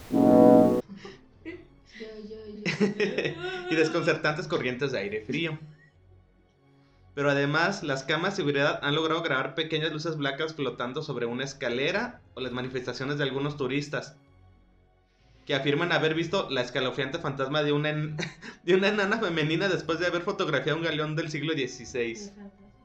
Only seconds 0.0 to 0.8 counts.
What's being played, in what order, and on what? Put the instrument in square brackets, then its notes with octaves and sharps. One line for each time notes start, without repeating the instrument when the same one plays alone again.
[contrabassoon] F#1 [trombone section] B1 E2 B2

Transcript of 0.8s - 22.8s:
Yo, yo, yo. y desconcertantes corrientes de aire frío. Pero además, las cámaras de seguridad han logrado grabar pequeñas luces blancas flotando sobre una escalera o las manifestaciones de algunos turistas que afirman haber visto la escalofriante fantasma de una, en- de una enana femenina después de haber fotografiado un galeón del siglo XVI.